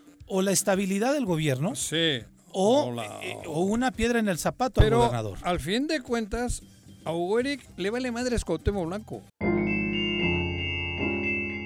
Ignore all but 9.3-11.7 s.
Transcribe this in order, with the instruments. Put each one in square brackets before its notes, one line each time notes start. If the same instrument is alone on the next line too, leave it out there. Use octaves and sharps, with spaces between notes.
[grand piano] G#1 G#2 F3 C4 F4 [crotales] C7
[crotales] C#7
C7 E7
C#7 F7
[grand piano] F2 C#3 F3 [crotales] C7 E7
[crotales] C#7 F7
[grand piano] G#2 G3 C#4 F4 [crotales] C7 E7
[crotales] C7 E7
C7